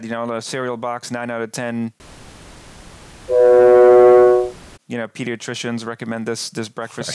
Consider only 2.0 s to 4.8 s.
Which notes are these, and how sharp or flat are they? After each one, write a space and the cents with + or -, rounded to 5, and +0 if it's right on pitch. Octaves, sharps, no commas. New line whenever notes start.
F#4 -10 B4 +0 D#5 -40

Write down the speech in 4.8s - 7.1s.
You know, pediatricians recommend this this breakfast right.